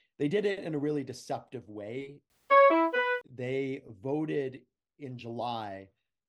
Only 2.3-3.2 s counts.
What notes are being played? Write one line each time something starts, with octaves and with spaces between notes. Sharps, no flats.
C#5
E4
B4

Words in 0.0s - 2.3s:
they did it in a really deceptive way.